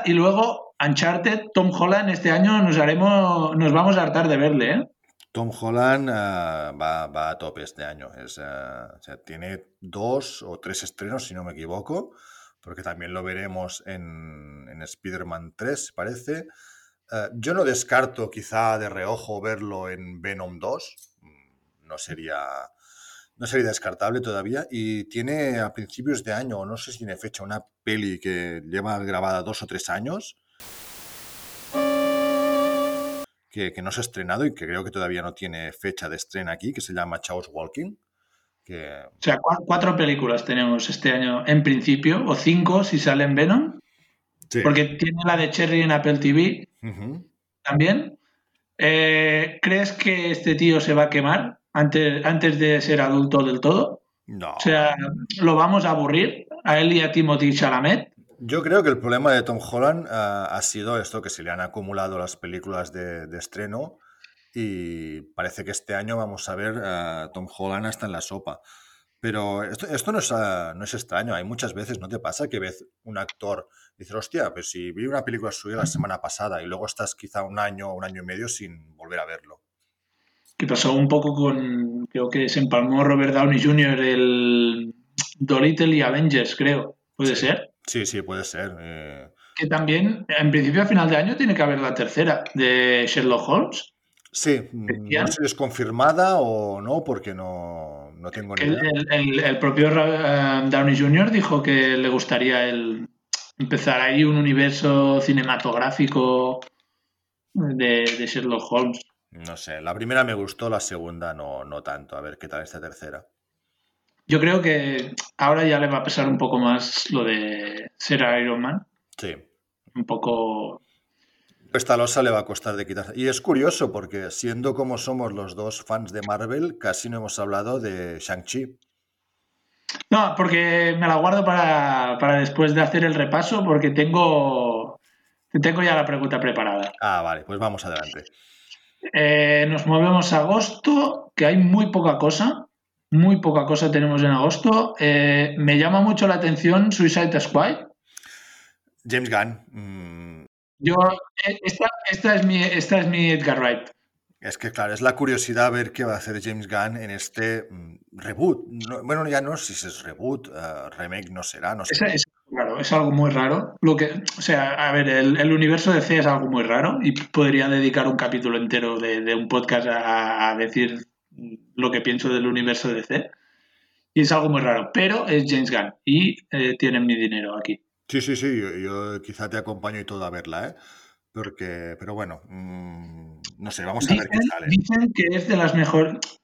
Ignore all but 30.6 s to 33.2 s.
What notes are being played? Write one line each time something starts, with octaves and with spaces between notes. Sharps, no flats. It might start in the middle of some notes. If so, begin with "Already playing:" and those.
C#4 D5